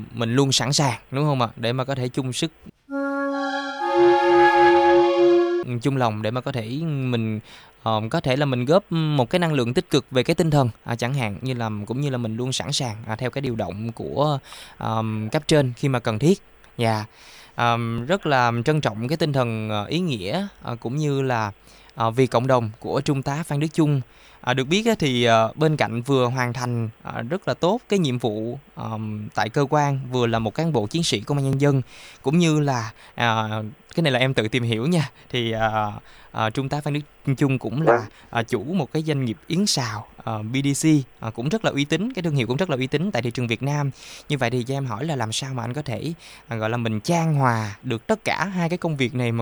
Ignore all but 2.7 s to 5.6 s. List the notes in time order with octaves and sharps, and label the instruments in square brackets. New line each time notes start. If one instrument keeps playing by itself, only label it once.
[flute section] C#4 F6
[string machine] G5 G#5
[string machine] F4 C#5 [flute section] G#5 A5 D#6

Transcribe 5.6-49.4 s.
chung lòng để mà có thể mình ờ, có thể là mình góp một cái năng lượng tích cực về cái tinh thần à, chẳng hạn như là cũng như là mình luôn sẵn sàng à, theo cái điều động của um, cấp trên khi mà cần thiết. Dạ. Um, rất là trân trọng cái tinh thần ờ, ý nghĩa ờ, cũng như là ờ, vì cộng đồng của trung tá Phan Đức Chung. À, được biết thì ờ, bên cạnh vừa hoàn thành rất là tốt cái nhiệm vụ tại cơ quan vừa là một cán bộ chiến sĩ công an nhân dân cũng như là à, cái này là em tự tìm hiểu nha. Thì à, à, trung tá Phan Đức Chung cũng là Vâng. à, chủ một cái doanh nghiệp yến xào à, BDC à, cũng rất là uy tín cái thương hiệu cũng rất là uy tín tại thị trường Việt Nam. Như vậy thì cho em hỏi là làm sao mà anh có thể à, gọi là mình trang hòa được tất cả hai cái công việc này mà